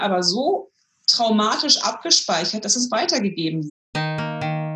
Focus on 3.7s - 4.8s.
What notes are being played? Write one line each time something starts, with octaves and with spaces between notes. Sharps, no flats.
D#3 D#4
A#3
D#3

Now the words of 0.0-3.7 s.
aber so traumatisch abgespeichert, dass es weitergegeben